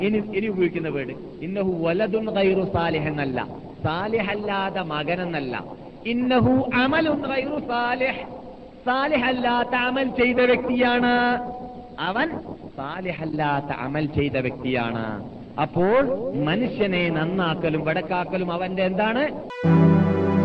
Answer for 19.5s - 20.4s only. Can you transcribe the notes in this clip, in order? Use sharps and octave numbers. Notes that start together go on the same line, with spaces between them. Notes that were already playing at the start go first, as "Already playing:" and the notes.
Already playing: B4
F#2 E3 G3